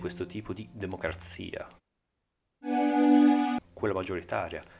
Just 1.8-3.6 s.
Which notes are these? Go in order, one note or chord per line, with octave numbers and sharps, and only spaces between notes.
B3 D4 F#5 G#5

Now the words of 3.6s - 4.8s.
quella maggioritaria,